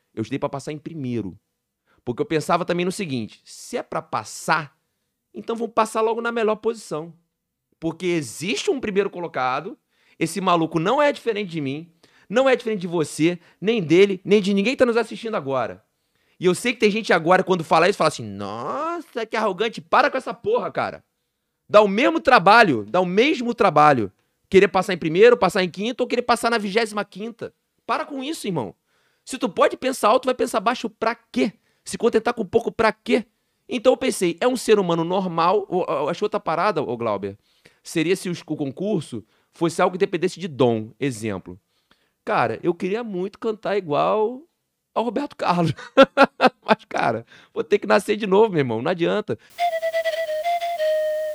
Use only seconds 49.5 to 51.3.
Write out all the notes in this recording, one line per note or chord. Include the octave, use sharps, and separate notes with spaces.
F5
E5
E5
E5
E5
D#5
E5
D#5
F5
F5
D#5